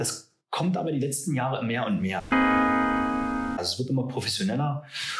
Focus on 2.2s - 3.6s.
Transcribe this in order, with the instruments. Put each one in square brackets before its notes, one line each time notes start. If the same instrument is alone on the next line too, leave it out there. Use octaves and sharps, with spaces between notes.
[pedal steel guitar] A#3 D#4 G#4 B4 [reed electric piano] C4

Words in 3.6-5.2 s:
Also es wird immer professioneller